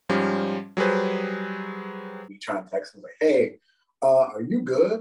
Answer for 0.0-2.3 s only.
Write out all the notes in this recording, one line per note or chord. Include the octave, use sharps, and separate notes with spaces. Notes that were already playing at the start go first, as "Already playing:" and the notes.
G#2 F3 G3 C#4
F#3 G3 G#4 B4 C5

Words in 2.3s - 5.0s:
me trying to text me like, "Hey, uh, are you good?